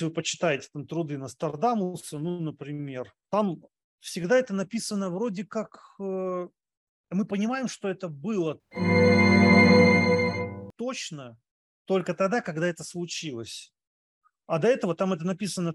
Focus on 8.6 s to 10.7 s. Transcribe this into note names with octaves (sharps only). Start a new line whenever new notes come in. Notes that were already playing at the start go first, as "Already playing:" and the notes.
G2 A#2 F3 B4 C7